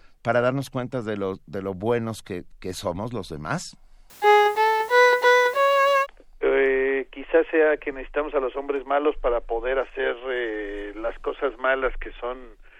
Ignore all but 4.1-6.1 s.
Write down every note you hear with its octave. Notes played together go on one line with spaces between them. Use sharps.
G#4
A4
B4
B4
C#5